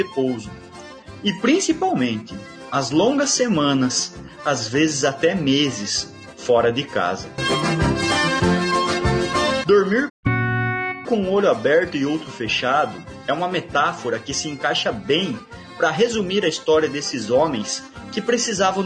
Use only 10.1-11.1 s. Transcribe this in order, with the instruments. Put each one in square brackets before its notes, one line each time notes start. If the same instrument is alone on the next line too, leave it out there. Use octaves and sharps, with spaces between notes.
[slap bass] A#2 F#3 C#4 [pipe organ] F#4 F#5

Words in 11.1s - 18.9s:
com um olho aberto e outro fechado é uma metáfora que se encaixa bem para resumir a história desses homens que precisavam